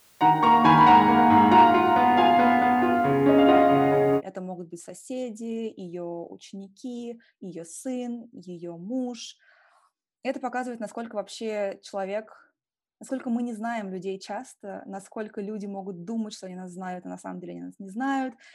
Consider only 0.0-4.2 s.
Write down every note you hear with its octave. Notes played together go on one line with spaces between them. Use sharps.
D#3 F#5 A#5
A#3 A#5 C#6
D#3 G#5 B5
B5
G#2 F#5 A#5
A#3
G#2
F4 F#5 A#5
F4
B3
F4 F5 G#5
B3
B3
F4
C#3
C#4 D#5
F5
F4 D#5 F#5
C#3
C#3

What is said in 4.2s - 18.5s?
Это могут быть соседи, ее ученики, ее сын, ее муж. Это показывает, насколько вообще человек, насколько мы не знаем людей часто, насколько люди могут думать, что они нас знают, а на самом деле они нас не знают,